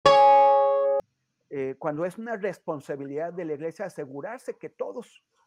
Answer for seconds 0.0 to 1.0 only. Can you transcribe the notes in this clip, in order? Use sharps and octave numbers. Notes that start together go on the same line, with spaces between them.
G#4 C#5 D6